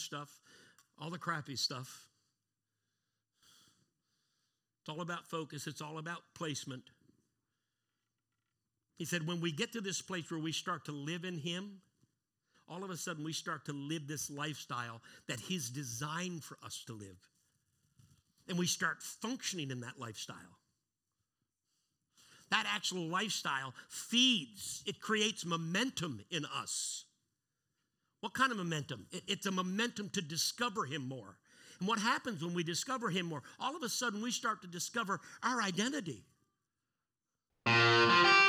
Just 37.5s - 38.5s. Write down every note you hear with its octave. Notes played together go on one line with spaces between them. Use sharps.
A#2
F3
G4